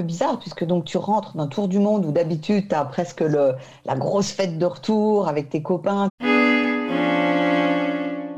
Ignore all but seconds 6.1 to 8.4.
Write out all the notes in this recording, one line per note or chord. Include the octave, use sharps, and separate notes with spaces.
B3 D4 G#4
F3 C#4 D4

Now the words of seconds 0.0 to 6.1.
bizarre puisque donc tu rentres d'un tour du monde où d'habitude tu as presque le, la grosse fête de retour avec tes copains,